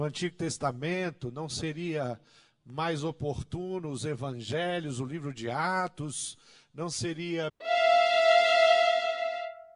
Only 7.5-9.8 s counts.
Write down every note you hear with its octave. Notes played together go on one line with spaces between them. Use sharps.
E5 F5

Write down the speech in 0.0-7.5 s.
Antigo Testamento, não seria mais oportuno os evangelhos, o livro de Atos? Não seria